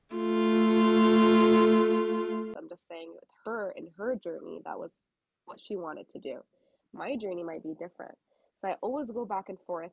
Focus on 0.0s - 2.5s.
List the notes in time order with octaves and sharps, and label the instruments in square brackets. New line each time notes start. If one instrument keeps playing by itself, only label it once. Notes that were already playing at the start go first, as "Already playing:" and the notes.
[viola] A3 F4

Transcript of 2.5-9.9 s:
I'm just saying with her and her journey, that was what she wanted to do. My journey might be different. So I always go back and forth.